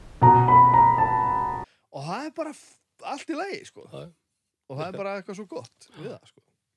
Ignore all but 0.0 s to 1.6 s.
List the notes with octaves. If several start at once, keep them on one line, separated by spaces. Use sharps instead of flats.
B2 A#5
B5
A#5
A5